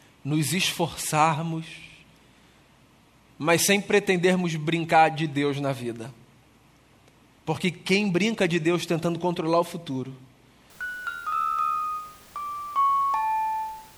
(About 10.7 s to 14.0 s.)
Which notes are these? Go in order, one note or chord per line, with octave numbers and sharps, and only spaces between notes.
F#6
F6
D#6
E6
D#6
D6
C#6
A5